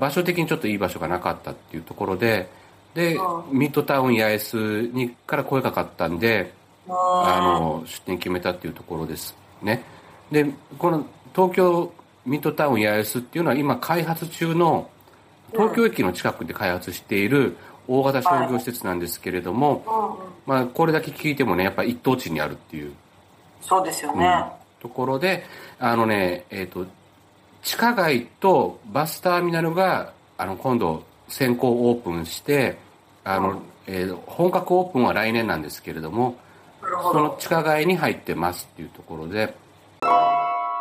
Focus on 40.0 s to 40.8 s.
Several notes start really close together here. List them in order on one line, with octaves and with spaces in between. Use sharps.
E6 F5 C#6 B5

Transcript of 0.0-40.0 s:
場所的にちょっといい場所がなかったっていうところで、で、うミッドタウン八重洲にから声かかったんで、あの、出店決めたっていうところですね。で、この東京ミッドタウン八重洲っていうのは今開発中の、東京駅の近くで開発している大型商業施設なんですけれども、うんうんまあこれだけ聞いてもね、やっぱ一等地にあるっていうそうですよね。ところで、あのね、えっ、と、地下街とバスターミナルが、あの、今度先行オープンして、あの、えー本格オープンは来年なんですけれども。その地下街に入ってますっていうところで、